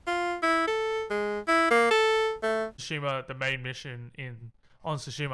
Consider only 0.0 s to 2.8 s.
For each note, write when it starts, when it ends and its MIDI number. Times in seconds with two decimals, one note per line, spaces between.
0.07 0.36 65
0.43 0.63 64
0.67 1.05 69
1.10 1.40 56
1.47 1.70 64
1.71 1.89 58
1.91 2.34 69
2.43 2.65 57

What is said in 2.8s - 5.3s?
Tsushima, the main mission in on Tsushima,